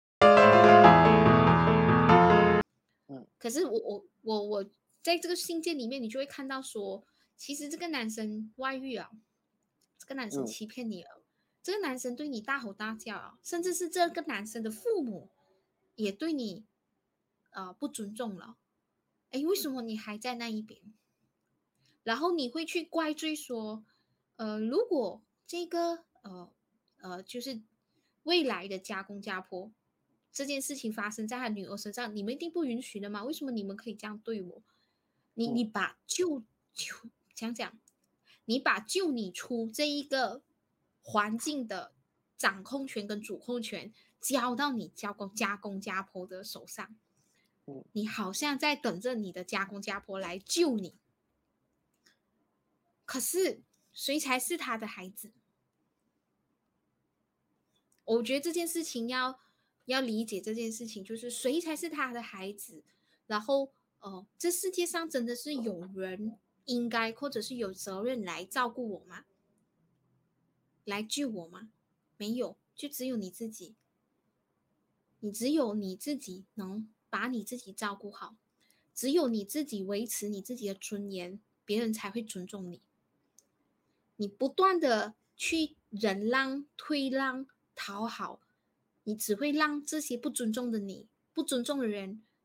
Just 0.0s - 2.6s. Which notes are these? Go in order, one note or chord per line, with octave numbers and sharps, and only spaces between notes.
G#3 D5 F5
C5 E5
A2
F4
G#3 F4
E2 E4 G#4
A3
B2
E2
A3
B2
F2 F4 A4
G#3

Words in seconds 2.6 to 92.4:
嗯。可是我我我我在这个信件里面，你就会看到说，其实这个男生外遇啊。这个男生欺骗你了，这个男生对你大吼大叫啊，甚至是这个男生的父母也对你呃不尊重了。哎，为什么你还在那一边？然后你会去怪罪说，呃，如果这个呃呃就是未来的家公家婆这件事情发生在他女儿身上，你们一定不允许的吗？为什么你们可以这样对我？你你把救救讲讲。你把救你出这一个环境的掌控权跟主控权交到你家公家公家婆的手上，你好像在等着你的家公家婆来救你。可是谁才是他的孩子？我觉得这件事情要要理解这件事情，就是谁才是他的孩子？然后，哦，这世界上真的是有人应该或者是有责任来照顾我吗？来救我吗？没有，就只有你自己。你只有你自己能把你自己照顾好，只有你自己维持你自己的尊严，别人才会尊重你。你不断的去忍让、退让。讨好，你只会让这些不尊重的你、不尊重的人